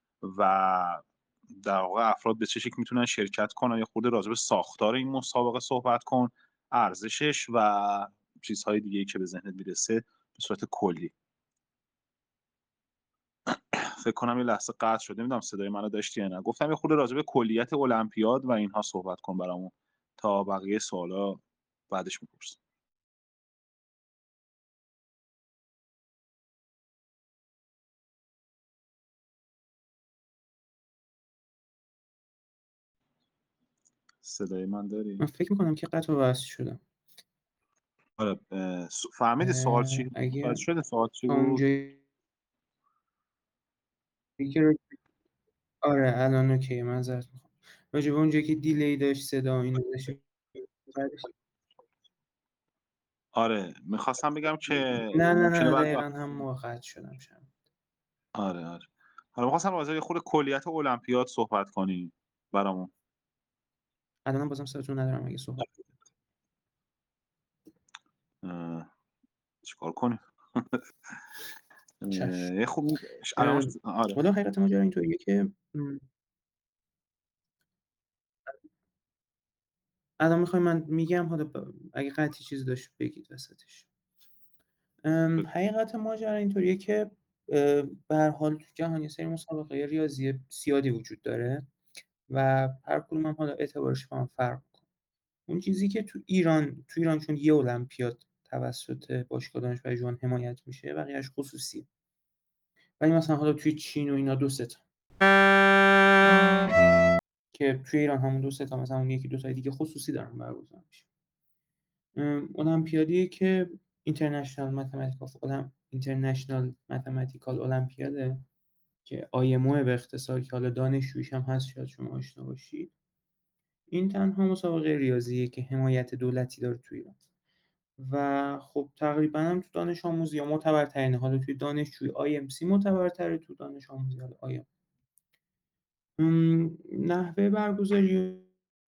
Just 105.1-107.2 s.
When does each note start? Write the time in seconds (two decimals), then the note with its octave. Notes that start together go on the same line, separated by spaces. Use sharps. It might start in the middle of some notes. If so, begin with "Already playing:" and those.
105.21 G3
106.23 F#3
106.71 F2 E5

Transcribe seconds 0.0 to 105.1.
و در واقع افراد به چه شکل می‌تونن شرکت کنن. یا خورده راجع به ساختار این مسابقه صحبت کن. ارزشش و چیزهای دیگه که به ذهنت می‌رسه به صورت کلی. فکر کنم یه لحظه قطع شده نمی‌دونم صدای منو داشتی یا نه. گفتم یه خورده راجع به کلیت المپیاد و اینها صحبت کن برامون تا بقیه سوالا بعدش می‌پرسم. صدای من داری؟ من فکر می‌کنم که قطع وصل شدم آره فهمیدی سوال چی؟ اگه شده سوال چی بود؟ آره الان اوکی معذرت می‌خوام راجع به اونجایی که دیلی داشت صدا داشت آره می‌خواستم بگم که نه نه نه بعد دقیقا هم موقعت شدم شم آره آره حالا می‌خواستم راجع به خود کلیت المپیاد صحبت کنی برامون الان بازم صداتون ندارم اگه صحبت چیکار کنیم؟ آره. حالا حقیقت ماجرا اینطوریه که الان می‌خوای من میگم حالا اگه قطعی چیزی داشت بگید وسطش. حقیقت ماجرا اینطوریه که به هر حال تو جهان یه سری مسابقه ریاضی زیادی وجود داره. و هر کدوم هم حالا اعتبارش با هم فرق می‌کنه. اون چیزی که تو ایران تو ایران چون یه المپیاد توسط باشگاه دانشگاه جوان حمایت میشه بقیهش خصوصی ولی مثلا حالا توی چین و اینا دو تا.